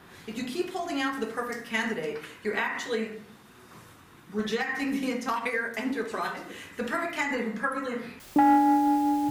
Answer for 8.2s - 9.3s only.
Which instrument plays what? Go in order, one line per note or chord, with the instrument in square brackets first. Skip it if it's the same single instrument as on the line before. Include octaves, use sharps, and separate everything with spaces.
[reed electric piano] D4 G#5